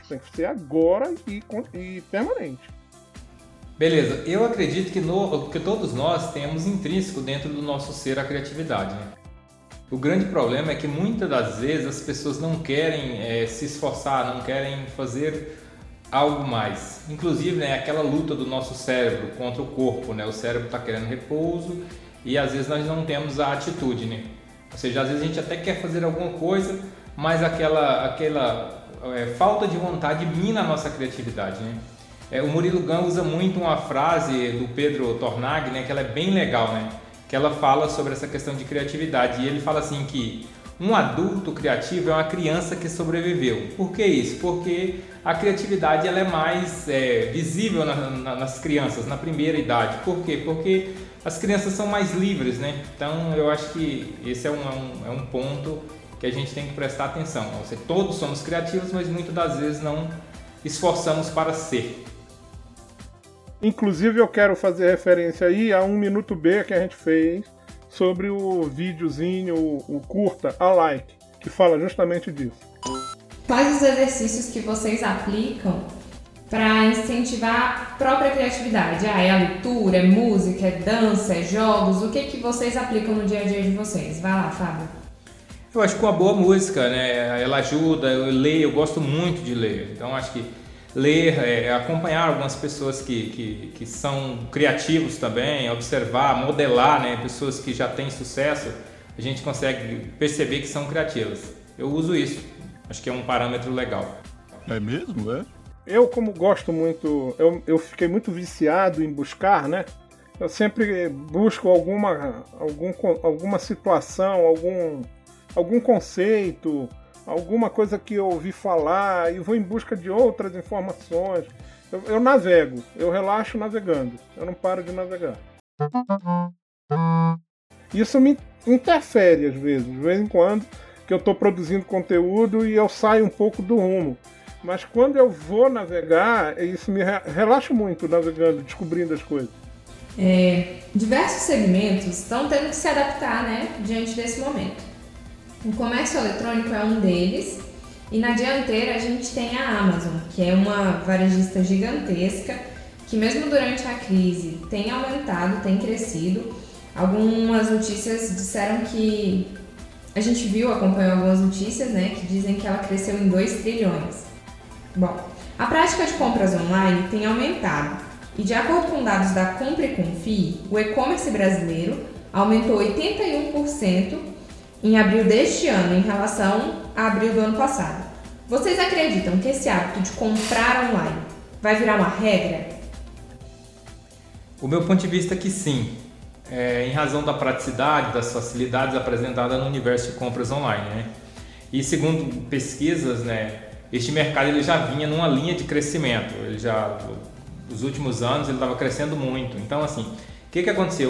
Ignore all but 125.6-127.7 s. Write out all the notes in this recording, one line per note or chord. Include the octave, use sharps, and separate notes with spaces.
D3
B3
G3
F3
D3
E3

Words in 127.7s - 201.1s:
Isso me interfere às vezes, de vez em quando, que eu estou produzindo conteúdo e eu saio um pouco do rumo. Mas quando eu vou navegar, isso me relaxa muito navegando, descobrindo as coisas. É, diversos segmentos estão tendo que se adaptar né, diante desse momento. O comércio eletrônico é um deles, e na dianteira a gente tem a Amazon, que é uma varejista gigantesca, que mesmo durante a crise tem aumentado, tem crescido. Algumas notícias disseram que a gente viu, acompanhou algumas notícias, né, que dizem que ela cresceu em 2 trilhões. Bom, a prática de compras online tem aumentado e, de acordo com dados da Compre Confie, o e-commerce brasileiro aumentou 81% em abril deste ano em relação a abril do ano passado. Vocês acreditam que esse hábito de comprar online vai virar uma regra? O meu ponto de vista é que sim, é, em razão da praticidade, das facilidades apresentadas no universo de compras online. Né? E segundo pesquisas, né, este mercado ele já vinha numa linha de crescimento. Ele já, nos últimos anos, ele estava crescendo muito. Então, assim, o que, que aconteceu?